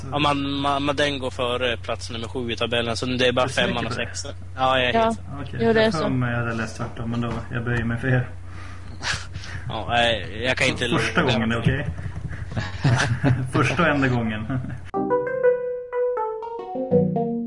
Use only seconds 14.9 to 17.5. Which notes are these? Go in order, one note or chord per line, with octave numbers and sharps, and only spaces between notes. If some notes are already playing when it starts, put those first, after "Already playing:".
C#2 C3 D#3 G3 G4
B4
C5
B4
B4
A4
A#4
F#4
C4
G2 D#3 F#3 B3
A#3